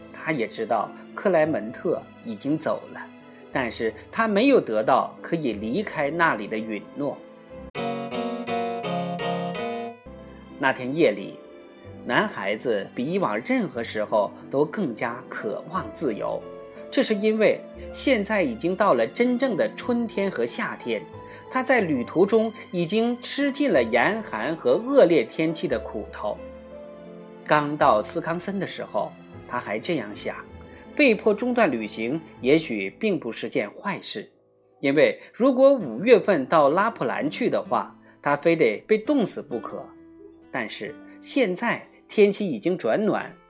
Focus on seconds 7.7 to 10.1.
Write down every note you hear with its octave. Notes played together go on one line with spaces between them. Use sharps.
C#3 F#3 A#3 B4
B2 F#3 A#3
A#2 F#3 A#3 B4
C#3 F3 G#3
C#3 F3 G#3 A#4
A#2 G#3 B4